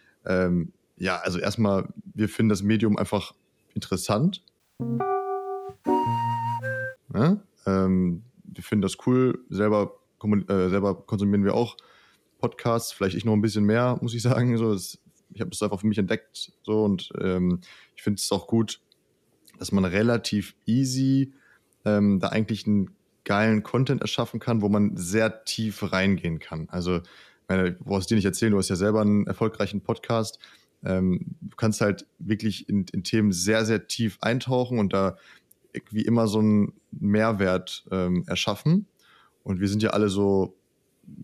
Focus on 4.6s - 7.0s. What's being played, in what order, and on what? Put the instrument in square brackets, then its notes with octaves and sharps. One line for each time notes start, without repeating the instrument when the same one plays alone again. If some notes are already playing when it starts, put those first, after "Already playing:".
[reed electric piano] C3 A#3
G4 F#5 D6
[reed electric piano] B3 D4 F#4 [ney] A#5
[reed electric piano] A#2
[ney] C5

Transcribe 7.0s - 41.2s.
Ne? Ähm, wir finden das cool, selber äh, selber konsumieren wir auch Podcasts, vielleicht ich noch ein bisschen mehr, muss ich sagen. So, das, ich habe das einfach für mich entdeckt so und ähm, ich finde es auch gut, dass man relativ easy ähm, da eigentlich einen geilen Content erschaffen kann, wo man sehr tief reingehen kann. Also, meine, du brauchst dir nicht erzählen, du hast ja selber einen erfolgreichen Podcast. Ähm, du kannst halt wirklich in, in Themen sehr, sehr tief eintauchen und da wie immer so einen Mehrwert ähm, erschaffen. Und wir sind ja alle so,